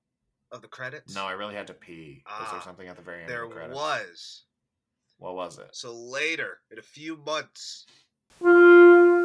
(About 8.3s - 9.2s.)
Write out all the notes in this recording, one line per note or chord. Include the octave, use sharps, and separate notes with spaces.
F4